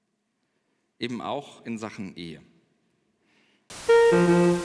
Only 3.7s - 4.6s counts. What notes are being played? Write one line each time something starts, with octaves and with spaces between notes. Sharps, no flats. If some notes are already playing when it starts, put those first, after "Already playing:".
A#4
F3
F3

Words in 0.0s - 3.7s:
Eben auch in Sachen Ehe.